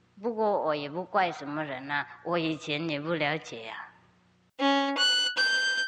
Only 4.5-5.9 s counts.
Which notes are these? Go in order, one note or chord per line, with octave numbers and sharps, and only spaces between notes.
C#4
F#6
G6